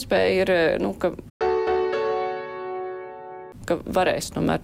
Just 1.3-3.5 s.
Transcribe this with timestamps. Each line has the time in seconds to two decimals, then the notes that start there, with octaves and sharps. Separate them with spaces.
1.41 F#4 A4
1.67 F#4 A4
1.93 A4 C#5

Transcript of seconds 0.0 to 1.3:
iespēja ir, nu, ka